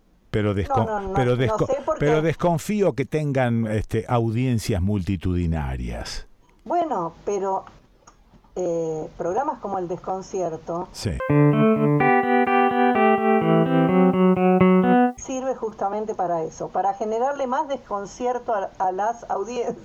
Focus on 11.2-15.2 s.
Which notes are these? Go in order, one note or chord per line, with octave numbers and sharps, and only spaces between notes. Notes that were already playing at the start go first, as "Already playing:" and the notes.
Already playing: C5
D3
A3
D3
B3 G4
B3
B3 G4
B3
A3 G4
A3
E3
C4
F#3
F#3
F#3
F#3
B3